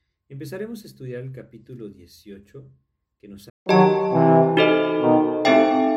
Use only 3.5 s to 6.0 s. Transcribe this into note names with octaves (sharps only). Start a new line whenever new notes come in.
D#3 F#3 G4 D#5 A5
C3 E3
D#4 F#4 A4 C5 D#5
B2 D#3
A2 C3 C4 D#4 A4 E5 G5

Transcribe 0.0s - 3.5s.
empezaremos a estudiar el capítulo 18 que nos